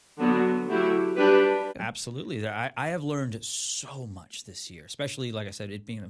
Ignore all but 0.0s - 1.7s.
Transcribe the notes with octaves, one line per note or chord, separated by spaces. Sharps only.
D3 F#3 B3 F#4
F#3 A3 E4 G4
G3 D4 G4 B4